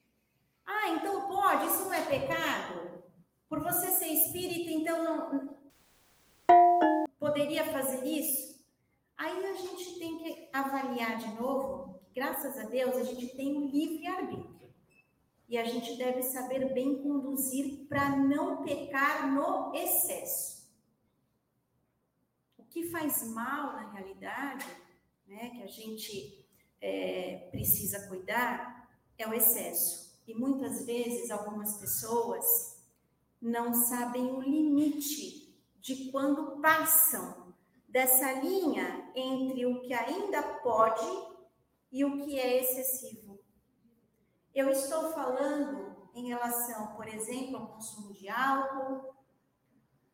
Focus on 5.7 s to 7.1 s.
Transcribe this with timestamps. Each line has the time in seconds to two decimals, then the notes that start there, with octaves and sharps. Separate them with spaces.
6.49 F4 F5
6.81 D#4 D#5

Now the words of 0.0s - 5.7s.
Ah, então pode, isso não é pecado? Por você ser espírita, então não